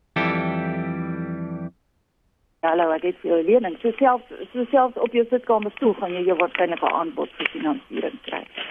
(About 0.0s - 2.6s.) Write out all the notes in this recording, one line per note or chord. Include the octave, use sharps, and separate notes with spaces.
F2 E3 G3 E4 G4 A4